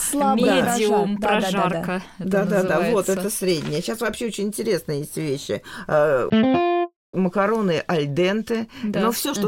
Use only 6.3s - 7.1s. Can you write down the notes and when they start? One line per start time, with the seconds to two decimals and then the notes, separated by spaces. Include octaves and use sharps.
6.32 A3
6.43 C4
6.54 F4